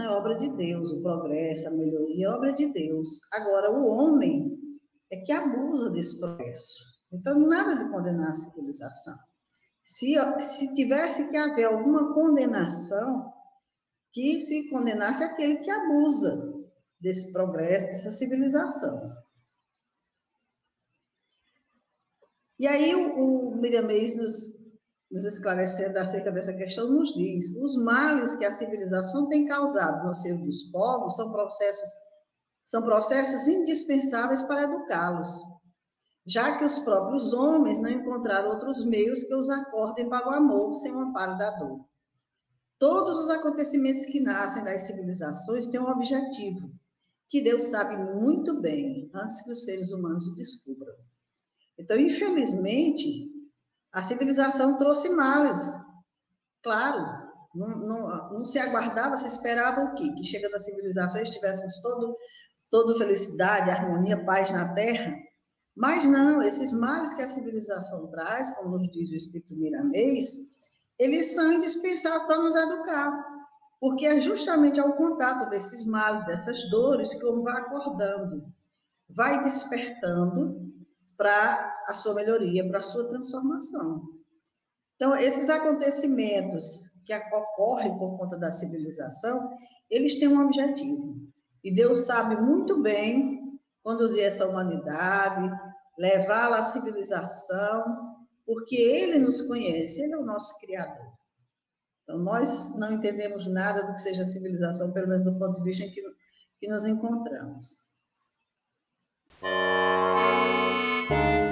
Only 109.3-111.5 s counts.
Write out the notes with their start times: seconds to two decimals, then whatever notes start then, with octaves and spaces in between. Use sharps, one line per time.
109.43 F#2 D5 D#5 C6
110.14 B3 A4
111.10 D2 G#3 D4 D#4 F5